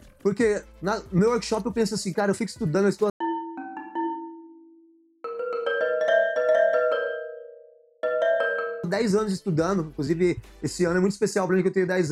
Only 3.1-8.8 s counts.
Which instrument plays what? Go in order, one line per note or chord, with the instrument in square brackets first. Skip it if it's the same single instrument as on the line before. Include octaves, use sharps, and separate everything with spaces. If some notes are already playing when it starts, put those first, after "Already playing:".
[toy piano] E4
C#4
D#4
E4
A#4
B4
A#4
A#4 C#5
B4 D#5
D#5
C#5 E5
B4 D#5
D#5
C#5 E5
B4 D#5
A#4 C#5
B4 D#5
C#5 E5
A#4 C#5
A#4